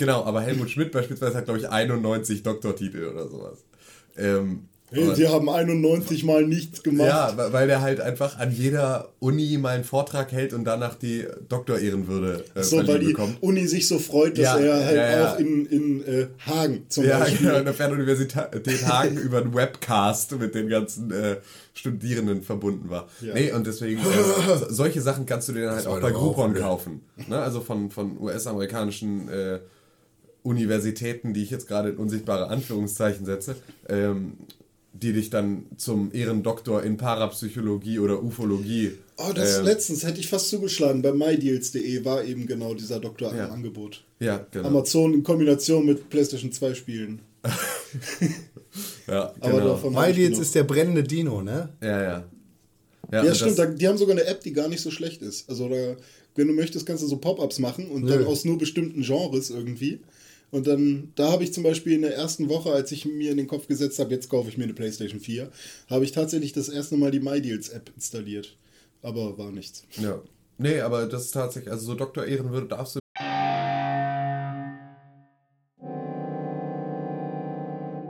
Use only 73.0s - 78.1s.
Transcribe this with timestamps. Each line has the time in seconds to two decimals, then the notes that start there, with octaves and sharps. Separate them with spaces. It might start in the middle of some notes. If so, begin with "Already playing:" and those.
73.17 C#3 G5
75.80 D3 D#3 F#3 B3 C4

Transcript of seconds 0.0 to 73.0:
genau. Aber Helmut Schmidt beispielsweise hat, glaube ich, 91 Doktortitel oder sowas. Ähm, Hey, Sie haben 91 Mal nichts gemacht. ja, weil der halt einfach an jeder Uni mal einen Vortrag hält und danach die Doktorehrenwürde äh, so, weil die bekommt. Uni sich so freut, dass Ja, er halt ja, ja. auch in, in äh, Hagen zum Ja, Beispiel. genau, in der Fernuniversität Hagen über einen Webcast mit den ganzen äh, Studierenden verbunden war. Ja. Nee, und deswegen, äh, so- solche Sachen kannst du dir dann halt auch bei Groupon kaufen. Ne? Also von, von US-amerikanischen äh, Universitäten, die ich jetzt gerade in unsichtbare Anführungszeichen setze, ähm, die dich dann zum Ehrendoktor in Parapsychologie oder Ufologie. Oh, das ähm, letztens hätte ich fast zugeschlagen. Bei mydeals.de war eben genau dieser Doktor Ja. im Angebot. Ja, genau. Amazon in Kombination mit PlayStation 2 Spielen. ja, Aber genau. genug. ist der brennende Dino, ne? Ja, ja. Ja, und stimmt. Da, die haben sogar eine App, die gar nicht so schlecht ist. Also, da, wenn du möchtest, kannst du so Pop-ups machen und dann Nö. aus nur bestimmten Genres irgendwie. Und dann, da habe ich zum Beispiel in der ersten Woche, als ich mir in den Kopf gesetzt habe, jetzt kaufe ich mir eine PlayStation 4, habe ich tatsächlich das erste Mal die MyDeals-App installiert. Aber war nichts. Ja. Nee, aber das ist tatsächlich, also so Doktor Ehrenwürde darfst du